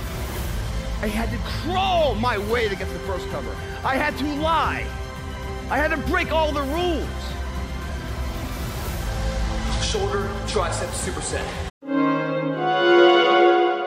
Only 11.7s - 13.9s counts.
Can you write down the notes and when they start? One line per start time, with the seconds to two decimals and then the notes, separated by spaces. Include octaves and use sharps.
11.86 D#3 C#4 C5
12.55 F4 G#4 B4 C#5 F5 F#5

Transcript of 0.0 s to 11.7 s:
I had to crawl my way to get the first cover. I had to lie. I had to break all the rules shoulder tricep superset.